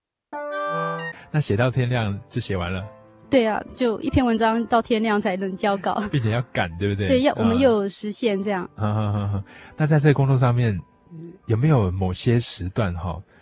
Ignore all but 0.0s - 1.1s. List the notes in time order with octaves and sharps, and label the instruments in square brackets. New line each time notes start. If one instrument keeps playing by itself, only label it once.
[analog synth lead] D4
[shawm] G4
[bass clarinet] E3
[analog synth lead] A#5